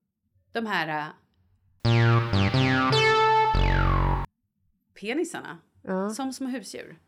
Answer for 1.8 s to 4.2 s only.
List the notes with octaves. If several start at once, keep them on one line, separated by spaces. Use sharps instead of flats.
A#2
G2
C3
A4
F#1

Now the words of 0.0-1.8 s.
de här äh,